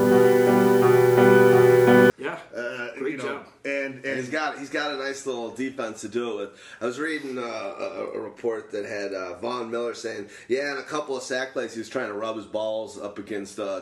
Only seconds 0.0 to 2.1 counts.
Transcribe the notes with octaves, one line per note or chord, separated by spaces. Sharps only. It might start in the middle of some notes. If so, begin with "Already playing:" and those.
Already playing: B2 G3 B3
B2
G3 B3
B2
G3 B3
B2
G3 B3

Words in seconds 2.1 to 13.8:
Yeah, Uh, great you know, job. And And and he's got he's got a nice little defense to do it with. I was reading uh, a, a report that had uh, Von Miller saying, yeah, in a couple of sack plays, he was trying to rub his balls up against uh,